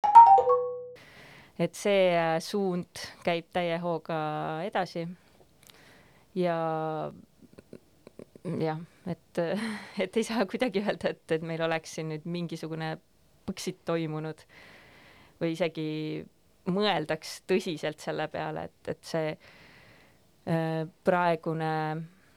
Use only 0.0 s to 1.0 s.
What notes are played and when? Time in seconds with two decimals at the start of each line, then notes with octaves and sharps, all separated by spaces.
0.04 G#5
0.15 A#5
0.27 G5
0.38 B4
0.49 C#6